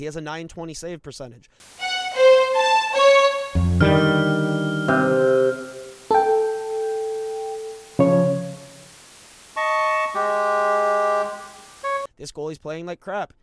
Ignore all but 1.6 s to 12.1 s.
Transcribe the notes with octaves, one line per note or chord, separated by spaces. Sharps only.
F#5
C5
A5
C#5
F2
D3 D#3 G3 F6
C3
A4 G5
C#3 F3 C#5
D#5 A5 C#6
G#3 G4
C#5